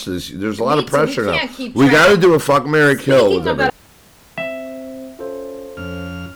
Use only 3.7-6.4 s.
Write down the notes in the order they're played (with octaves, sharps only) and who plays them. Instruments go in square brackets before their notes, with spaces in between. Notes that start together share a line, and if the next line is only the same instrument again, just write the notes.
[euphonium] C4 [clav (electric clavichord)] E5
[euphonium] C#4 [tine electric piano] F4 A4 C5
[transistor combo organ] F2 F6 [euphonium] C#4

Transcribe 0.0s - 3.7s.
This there's a lot of too. We pressure now. can't keep We got to do a fuck Mary kill Speaking with of every that